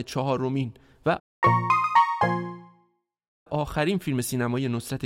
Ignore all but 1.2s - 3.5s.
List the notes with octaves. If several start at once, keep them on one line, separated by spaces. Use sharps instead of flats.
A#2 F3 A#5 C#6
C6 D#6
D#6
A#5 C#6
A#2 F3 G#5 C6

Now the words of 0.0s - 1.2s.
چهارمین و